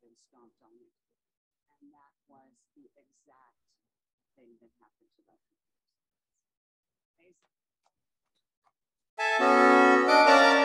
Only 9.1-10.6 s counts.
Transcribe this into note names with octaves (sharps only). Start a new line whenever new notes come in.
A4 E5 G#5 A5
B3 C#4 F#4 A4
D4 D#5 F#5 D6
C#4 A#4 D5 F5 A5 A#5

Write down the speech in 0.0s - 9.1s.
and stomped on it. And that was the exact thing that happened to Dr. Pierce.